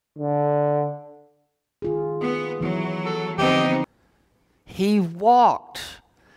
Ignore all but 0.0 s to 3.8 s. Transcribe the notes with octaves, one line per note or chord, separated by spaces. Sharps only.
D3
D#3 F4 G#4
B3
E3 F#3 B3 E4
A4
D3 F3 B3 C4 D#4 G4 D#5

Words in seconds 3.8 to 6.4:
He walked